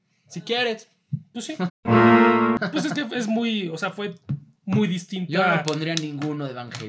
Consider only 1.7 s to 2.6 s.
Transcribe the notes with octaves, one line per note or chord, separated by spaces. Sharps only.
A#2 A3 A#3